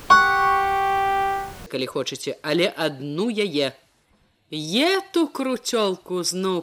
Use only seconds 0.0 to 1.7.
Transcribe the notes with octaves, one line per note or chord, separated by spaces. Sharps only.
G4 F#5 C#6